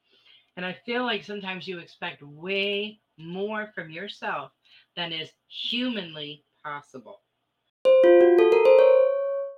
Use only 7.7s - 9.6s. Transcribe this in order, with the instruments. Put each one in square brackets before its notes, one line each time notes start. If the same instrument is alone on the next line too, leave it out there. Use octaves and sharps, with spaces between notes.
[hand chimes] C5
F4
F#4
A4
A#4
C5
C#5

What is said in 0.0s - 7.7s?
And I feel like sometimes you expect way more from yourself than is humanly possible.